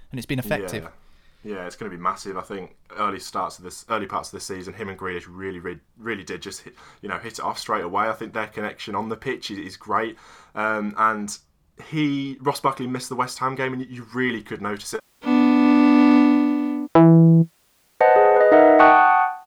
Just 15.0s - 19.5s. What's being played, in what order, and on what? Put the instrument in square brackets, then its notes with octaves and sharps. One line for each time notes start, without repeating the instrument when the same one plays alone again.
[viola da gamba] B3 D4
[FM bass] E3
[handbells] B4 C5 D#5 F#5 A5
G#4
B4 D#5
D#4 A#4 D#5 E5 F#5
F#5 G5 A5 C#6 D#6 F#6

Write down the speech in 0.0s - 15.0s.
and it's been effective. Yeah. Yeah, it's going to be massive. I think early starts of this, early parts of this season, him and Grealish really, really, really did just hit, you know, hit it off straight away. I think their connection on the pitch is, is great, um, and he Ross Barkley missed the West Ham game, and you really could notice it.